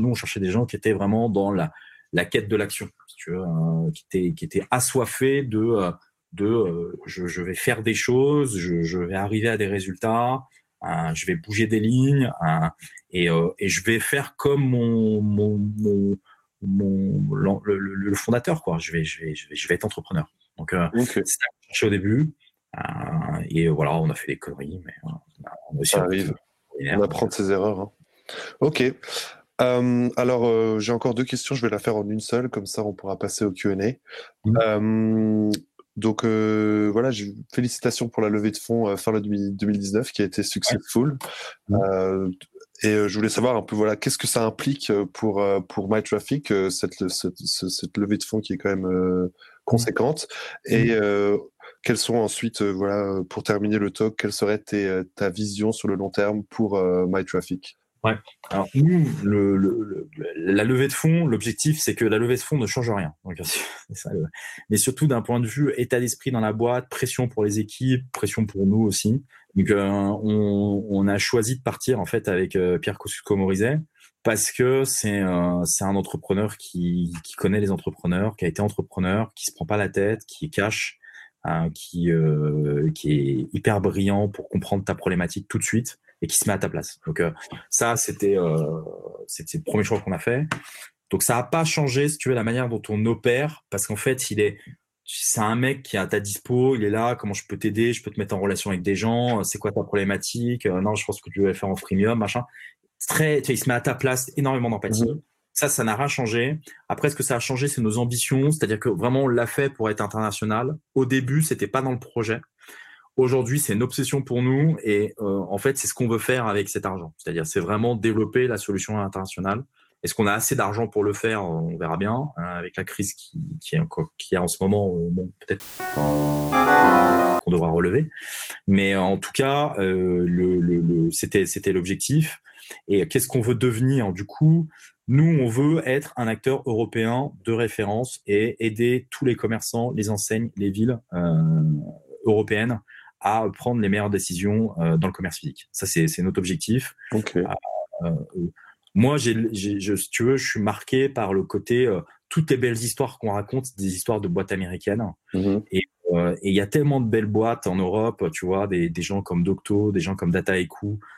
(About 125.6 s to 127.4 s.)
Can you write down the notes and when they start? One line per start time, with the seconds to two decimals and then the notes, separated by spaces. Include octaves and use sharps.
125.80 F#4
125.97 D2
126.52 C4 G#4 F5 G#5 D6
126.66 D4 F#4 B4
126.83 F#2 G3 C4 F4 B4
127.19 F#3 D#5